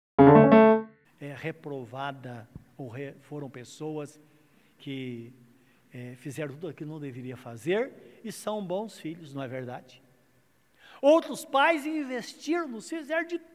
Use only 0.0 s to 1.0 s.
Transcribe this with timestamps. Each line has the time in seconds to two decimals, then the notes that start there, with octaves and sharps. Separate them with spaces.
0.19 C#3
0.27 D3
0.35 A3
0.43 C#4
0.52 A3